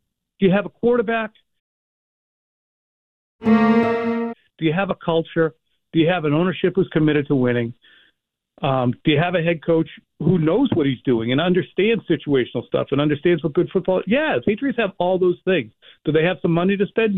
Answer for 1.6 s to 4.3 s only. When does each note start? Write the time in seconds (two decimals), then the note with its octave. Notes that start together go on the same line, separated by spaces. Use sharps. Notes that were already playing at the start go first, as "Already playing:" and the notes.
3.45 D2 A3 A#3
3.83 E5